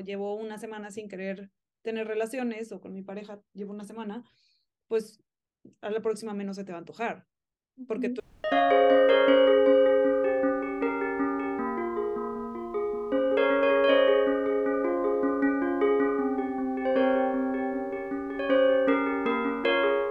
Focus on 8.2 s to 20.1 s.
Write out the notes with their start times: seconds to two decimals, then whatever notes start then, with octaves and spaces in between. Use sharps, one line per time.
8.44 D#5
8.52 C#4 C#5 F5
8.71 G#4 C5
8.90 C#4 C5 D#5
9.09 G#4 A#4 C#5
9.28 C#4 C5
9.47 G#4
9.66 C#4 C5
9.86 G#4
10.05 C#4
10.24 G4
10.43 C#4
10.62 G4
10.81 C#4 A#4
11.01 G4
11.20 C#4
11.40 G4
11.59 A#3
11.78 F4
11.97 G#4
12.16 A#3
12.35 A#3
12.55 F4
12.74 G#4
12.93 A#3
13.12 C#4 C5
13.31 G#4
13.37 A#4 C#5
13.50 C#4
13.63 A#4 C#5
13.70 G#4
13.84 C#5
13.88 C#4 C5 D#5
14.08 G#4
14.27 C#4
14.46 G#4
14.66 C#4
14.85 F4
15.04 G#4
15.23 C#4
15.42 C#4
15.62 F4
15.81 G#4
16.00 C#4
16.18 C4
16.38 G4
16.58 C4
16.77 G4
16.85 C5
16.95 C4 A#4 C#5
17.15 G4
17.34 C4
17.54 G4
17.73 C#4
17.92 G4
18.11 C#4
18.30 G4
18.39 C#5
18.49 C#4 C5
18.69 G4
18.87 C#4 A#4
19.06 G4
19.25 A#3 A#4
19.45 C#4
19.64 F4 A#4 C#5
19.83 G#4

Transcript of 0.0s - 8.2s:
llevo una semana sin querer tener relaciones, o con mi pareja llevo una semana, pues a la próxima menos se te va a antojar, porque tu